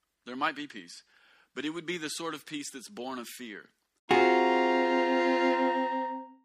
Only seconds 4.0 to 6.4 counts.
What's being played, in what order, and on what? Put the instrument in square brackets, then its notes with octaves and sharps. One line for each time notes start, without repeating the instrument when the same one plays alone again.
[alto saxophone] C4 [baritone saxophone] F4 [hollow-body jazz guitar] F#4 G#4 [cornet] A#5